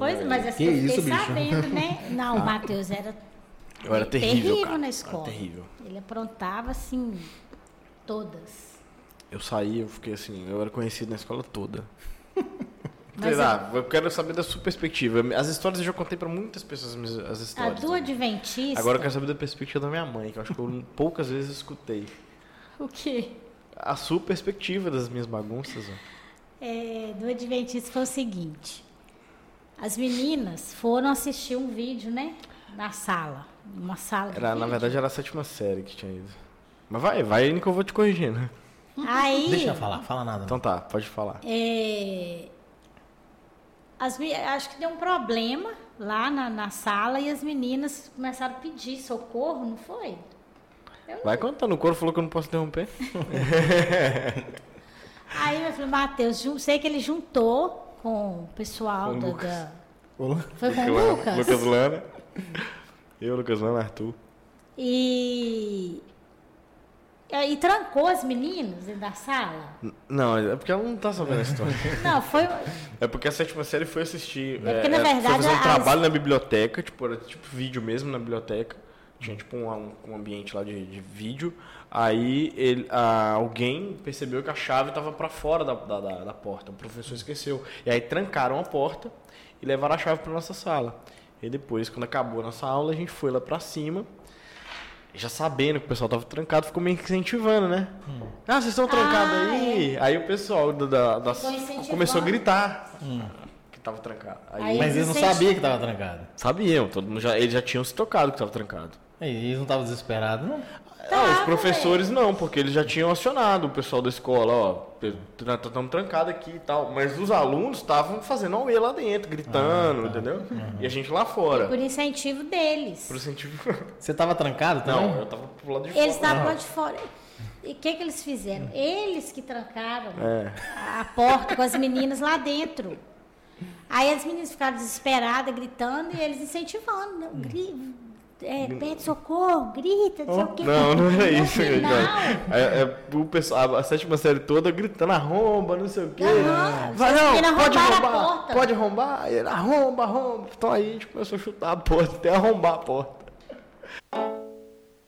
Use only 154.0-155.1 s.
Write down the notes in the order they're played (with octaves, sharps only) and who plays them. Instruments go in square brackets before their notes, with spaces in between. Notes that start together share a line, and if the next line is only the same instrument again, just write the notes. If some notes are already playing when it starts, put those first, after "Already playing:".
[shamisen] A3 C#4